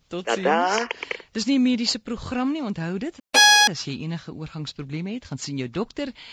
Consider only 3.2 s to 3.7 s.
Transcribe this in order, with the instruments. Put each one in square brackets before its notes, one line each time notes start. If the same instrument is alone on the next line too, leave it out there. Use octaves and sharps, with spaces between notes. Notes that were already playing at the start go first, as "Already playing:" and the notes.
[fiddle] G#5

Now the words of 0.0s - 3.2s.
Totsiens. Dis nie 'n mediese program nie, onthou dit.